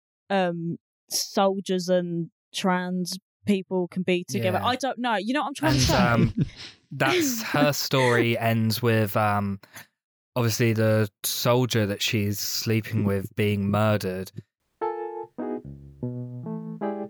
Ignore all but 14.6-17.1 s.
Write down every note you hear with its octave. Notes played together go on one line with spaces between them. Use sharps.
F4 A4 A#4 G#5 A5
B3 D#4 E4 F#4 G#4
C#2
B2
E3 A3
G#3 E4 G4 G#4 D5 G5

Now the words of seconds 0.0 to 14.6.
um soldiers and trans people can be together Yeah. i don't know you know what i'm trying and to say um, that's her story ends with um, obviously the soldier that she's sleeping hmm. with being murdered,